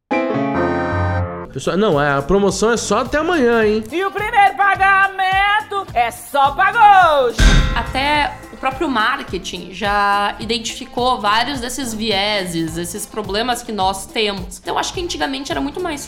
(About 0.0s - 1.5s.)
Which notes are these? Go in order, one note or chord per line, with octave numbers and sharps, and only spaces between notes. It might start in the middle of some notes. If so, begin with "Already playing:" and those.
B3 C4 E4 G#5 D7
C#3 A3
F2 F3 C4 D#4 G5
F#2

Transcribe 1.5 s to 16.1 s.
pessoa. Não, a promoção é só até amanhã, hein? E o primeiro pagamento é só pra hoje. Até o próprio marketing já identificou vários desses vieses, esses problemas que nós temos. Então, acho que antigamente era muito mais